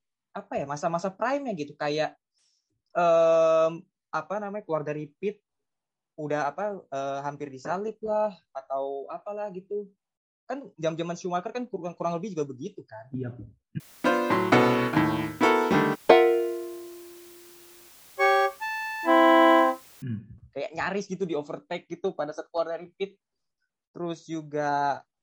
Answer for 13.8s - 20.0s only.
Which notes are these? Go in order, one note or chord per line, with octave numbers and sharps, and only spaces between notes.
B3 D4 F4 C5
A2 F#3 C6
C2 B2 B3 C#4 A4 F#5
D#2 A2
B3 E4 F#4 A4 A#4
D3 D#3 G3 A3
F4 A#4 E5 F#5
G4 C#5 C#6
A5
C4 E4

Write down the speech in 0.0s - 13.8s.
apa ya masa-masa prime nya gitu kayak em, apa namanya keluar dari pit udah apa eh, hampir disalip lah atau apalah gitu kan jam-jaman Schumacher kan kurang kurang lebih juga begitu kan Iya.